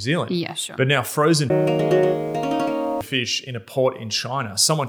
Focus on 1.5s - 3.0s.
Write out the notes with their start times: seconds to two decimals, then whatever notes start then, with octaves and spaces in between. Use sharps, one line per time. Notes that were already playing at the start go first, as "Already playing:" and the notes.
Already playing: D#3 F#3
1.67 A#3
1.79 G#3
1.91 F#3
2.03 G#3
2.34 A#3
2.43 C#4
2.51 D#4
2.60 C#4
2.67 A#3